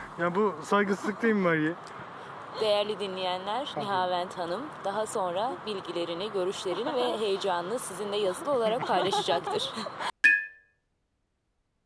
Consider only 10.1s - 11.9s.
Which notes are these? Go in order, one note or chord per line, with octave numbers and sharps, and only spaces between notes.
G#6 A6 D#7